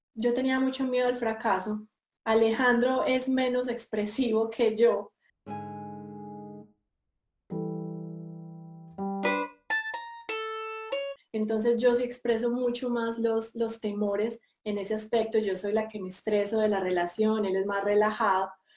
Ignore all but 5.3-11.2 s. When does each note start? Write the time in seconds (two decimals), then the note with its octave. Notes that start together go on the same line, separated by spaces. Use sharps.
5.46 G#2 D3 G#3 G#5
7.50 E3 G3 A4
8.98 G3
9.23 D4 B4 C5
9.70 A5
9.94 A#5
10.29 A4
10.92 C#5